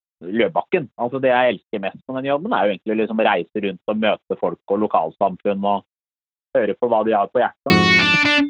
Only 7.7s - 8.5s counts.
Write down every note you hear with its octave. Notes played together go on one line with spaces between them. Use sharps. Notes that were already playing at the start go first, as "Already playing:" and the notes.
Already playing: F2 G#2 F#4
D4
D4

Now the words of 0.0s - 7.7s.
Løbakken. Altså Det jeg elsker mest med den jobben, er jo egentlig liksom reise rundt og møte folk og lokalsamfunn og høre på hva de har på hjertet.